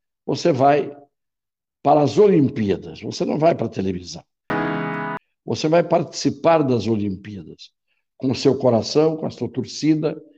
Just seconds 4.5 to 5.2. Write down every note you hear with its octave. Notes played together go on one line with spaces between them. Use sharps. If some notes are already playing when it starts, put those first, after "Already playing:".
Already playing: C#3 E3 G#3 B3 D#4